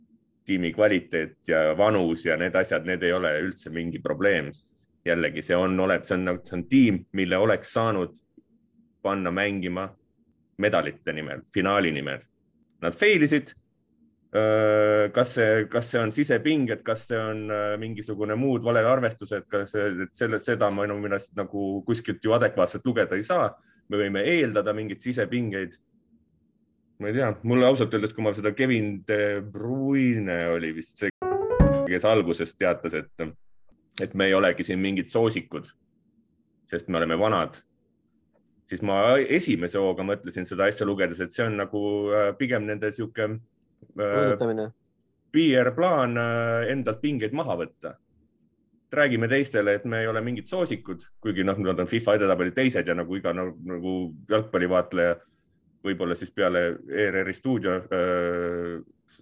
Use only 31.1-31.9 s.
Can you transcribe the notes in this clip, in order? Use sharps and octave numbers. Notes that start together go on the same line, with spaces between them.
F#4
G4
A4
B4
D3 C#4 C#5